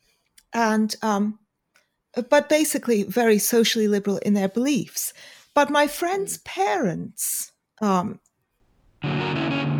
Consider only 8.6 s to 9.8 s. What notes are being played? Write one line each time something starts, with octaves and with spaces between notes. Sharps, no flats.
D3 F#3 A#3
F#4 A#4
C#4 E4
C#4